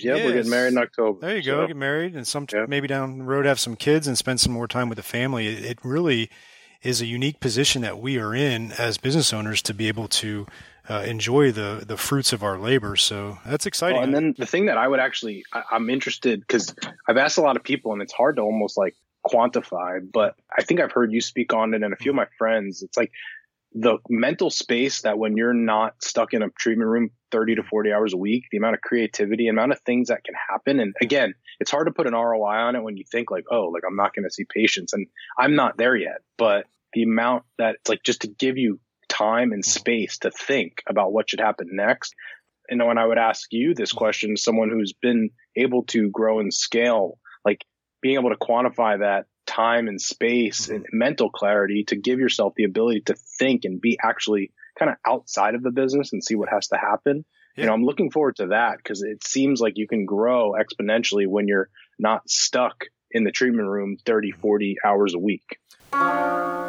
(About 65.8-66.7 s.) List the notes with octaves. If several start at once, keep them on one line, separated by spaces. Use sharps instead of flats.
C#4
F3
D4